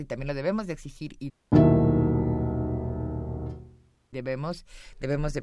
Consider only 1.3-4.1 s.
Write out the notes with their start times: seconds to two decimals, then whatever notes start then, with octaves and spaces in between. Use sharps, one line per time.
1.52 D#1 B1 D#3 F#3 E4 E5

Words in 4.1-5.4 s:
debemos, debemos de